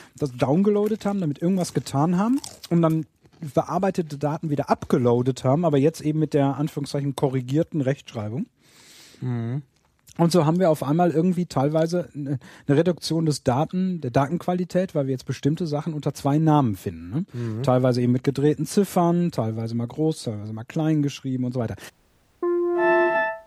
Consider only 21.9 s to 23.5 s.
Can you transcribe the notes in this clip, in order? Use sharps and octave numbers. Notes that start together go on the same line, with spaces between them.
F4
E5 A5